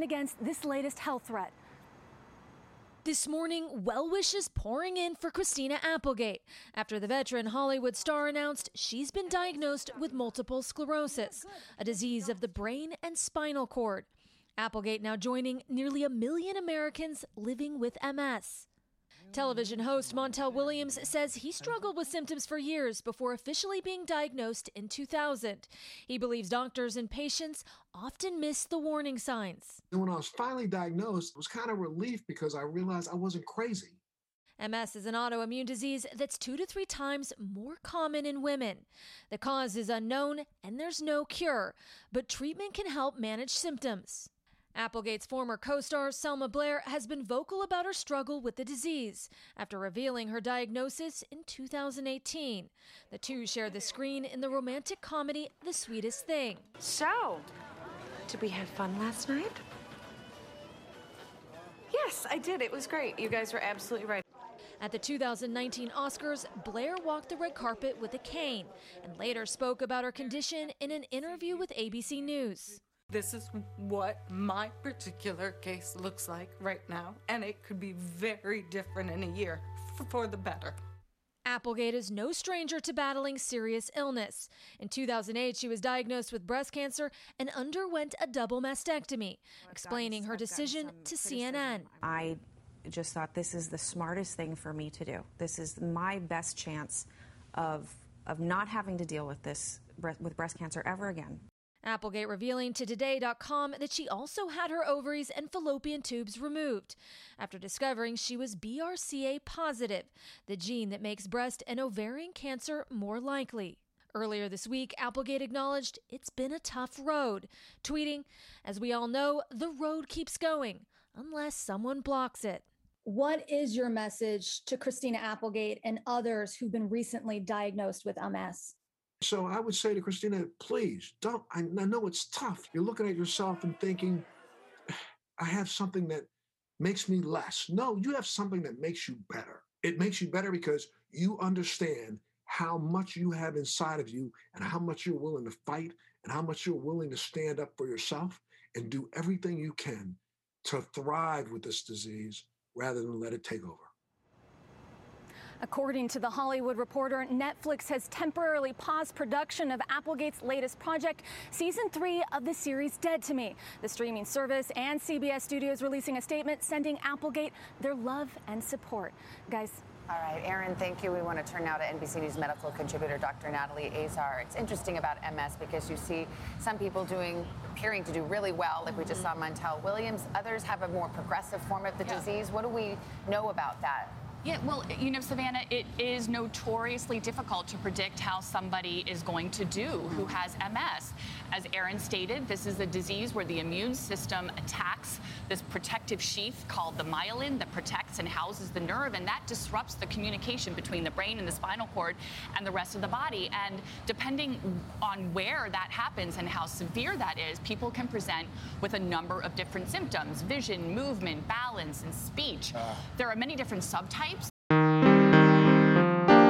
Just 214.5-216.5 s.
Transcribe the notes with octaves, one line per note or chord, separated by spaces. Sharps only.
D#3
G3 C4
D#3
G3 C4
F3
A#3 D4 G4